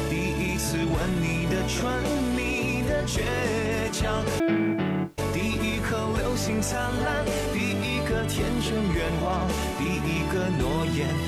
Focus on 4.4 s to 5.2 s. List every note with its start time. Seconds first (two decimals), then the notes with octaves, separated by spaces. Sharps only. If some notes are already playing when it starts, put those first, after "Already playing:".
Already playing: E4
4.48 A2 E3 G#3
4.78 F#2 D3 F#3